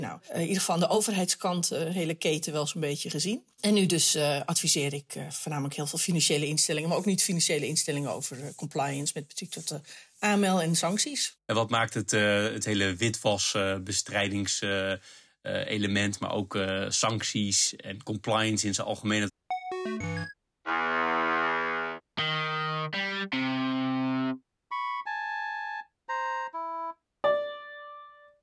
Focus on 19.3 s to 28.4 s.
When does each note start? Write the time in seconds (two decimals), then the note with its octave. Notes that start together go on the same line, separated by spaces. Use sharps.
19.50 F#5
19.72 F#4
19.85 A3
20.00 G2 E3 C#7
20.17 G#6
20.67 E2
22.19 D#3
22.94 G3
23.33 C3
24.71 B5 C#6
25.06 G#5 A5
26.09 C5 A#5
26.54 E4
27.24 D5